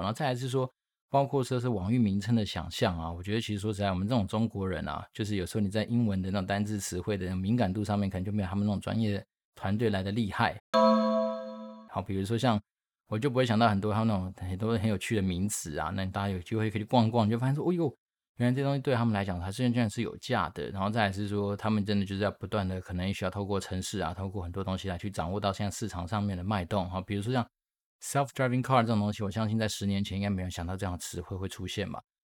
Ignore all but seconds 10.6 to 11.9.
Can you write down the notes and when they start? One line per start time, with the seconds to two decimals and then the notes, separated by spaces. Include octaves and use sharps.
10.74 A3 C5 E5 B5 C#6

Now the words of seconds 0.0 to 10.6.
然后再来是说，包括说是网域名称的想象啊，我觉得其实说实在，我们这种中国人啊，就是有时候你在英文的那种单字词汇的敏感度上面，可能就没有他们那种专业团队来的厉害。